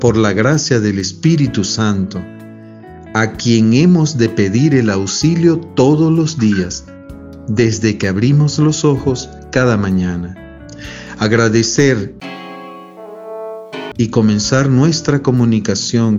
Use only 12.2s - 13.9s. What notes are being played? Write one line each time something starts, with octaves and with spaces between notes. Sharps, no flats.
F#3 C4 C#4 E4 G#4
A3
G#3
A3
E3 G#3 C4 D#4 F#4 A4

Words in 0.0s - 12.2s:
por la gracia del Espíritu Santo, a quien hemos de pedir el auxilio todos los días, desde que abrimos los ojos cada mañana. Agradecer